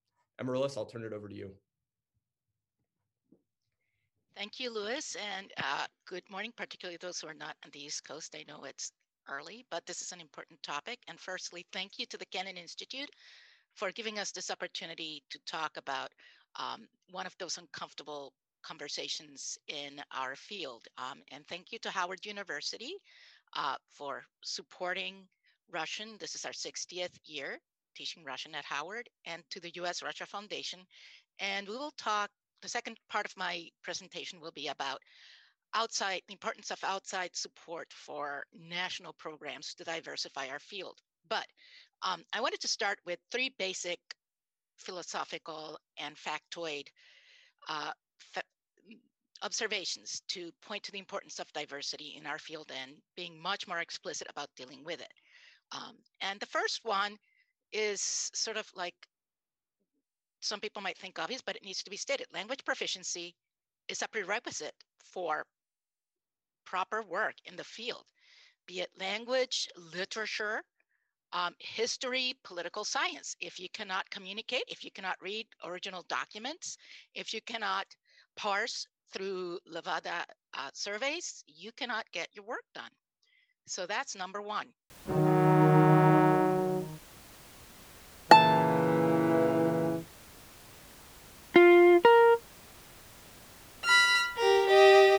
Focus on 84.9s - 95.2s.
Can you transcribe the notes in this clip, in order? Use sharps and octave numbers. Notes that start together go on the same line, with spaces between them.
D#3 F#3
A#2 C#3 E3 A5
F4
A#4
B5 F6
G4 A#4
G4 D#5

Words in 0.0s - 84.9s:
Amarilis, I'll turn it over to you. Thank you, Louis, and uh, good morning, particularly those who are not on the East Coast. I know it's early, but this is an important topic. And firstly, thank you to the Kennan Institute for giving us this opportunity to talk about um, one of those uncomfortable conversations in our field. Um, and thank you to Howard University uh, for supporting Russian. This is our 60th year teaching Russian at Howard and to the US Russia Foundation. And we will talk, the second part of my presentation will be about outside the importance of outside support for national programs to diversify our field. But um, I wanted to start with three basic philosophical and factoid uh, fa observations to point to the importance of diversity in our field and being much more explicit about dealing with it. Um, and the first one is sort of like some people might think obvious, but it needs to be stated. Language proficiency is a prerequisite for proper work in the field, be it language, literature, um, history, political science. If you cannot communicate, if you cannot read original documents, if you cannot parse through Levada uh, surveys, you cannot get your work done. So that's number one.